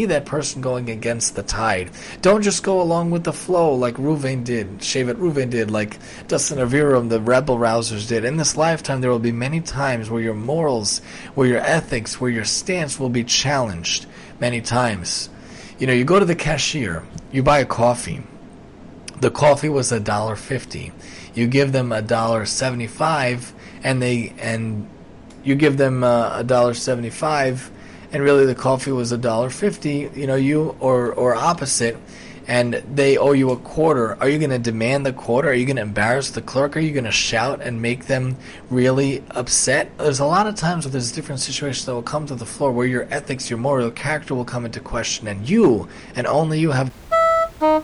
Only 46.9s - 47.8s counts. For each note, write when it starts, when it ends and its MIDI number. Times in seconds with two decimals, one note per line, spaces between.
47.12 47.43 76
47.62 47.77 63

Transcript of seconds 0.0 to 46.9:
that person going against the tide. Don't just go along with the flow like Ruvain did, Shevet Ruvain did, like Dasan Aviram, the rebel rousers did. In this lifetime, there will be many times where your morals, where your ethics, where your stance will be challenged. Many times. You know, you go to the cashier, you buy a coffee. The coffee was a dollar fifty. You give them a dollar seventy-five, and they and you give them uh, a dollar seventy-five, and really the coffee was a dollar fifty. You know, you or or opposite, and they owe you a quarter, are you going to demand the quarter? Are you going to embarrass the clerk? Are you going to shout and make them really upset? There's a lot of times where there's different situations that will come to the floor where your ethics, your moral character will come into question, and you, and only you, have